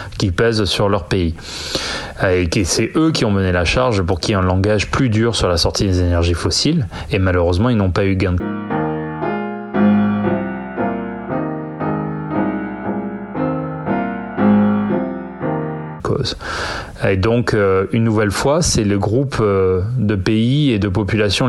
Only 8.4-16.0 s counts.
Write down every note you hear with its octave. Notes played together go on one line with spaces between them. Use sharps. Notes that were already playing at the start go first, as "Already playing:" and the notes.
Already playing: G#2 F3 A#3 D#4
D#2 D#3 A#3 D#4
A#2 G#3 F4
G#1 G#2 F3 G#3 F4
C2 C3 F3
C2 A#2 A#3 F4
F2 C3 D#3 A#3 D#4
F1 D#2 D#3 G#3 D#4
C2 A#2 G#3 D#4
C2 A#2 G#3
F1 D#2 D#3 C4
C2 A#2 A#3 F4
G#1 G#2 F3 G#3 C4
C2 C3 F3
F2 C3 D#3 A#3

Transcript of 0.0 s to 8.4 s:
qui pèsent sur leur pays. Et c'est eux qui ont mené la charge pour qu'il y ait un langage plus dur sur la sortie des énergies fossiles, et malheureusement ils n'ont pas eu gain de